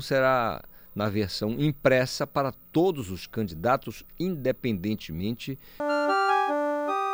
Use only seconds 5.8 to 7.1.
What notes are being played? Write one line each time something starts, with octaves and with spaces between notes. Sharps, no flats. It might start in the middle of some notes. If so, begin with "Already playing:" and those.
Already playing: D4
F6
G4 F6
G#5
D4
G4 D#6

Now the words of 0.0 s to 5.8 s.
será na versão impressa para todos os candidatos, independentemente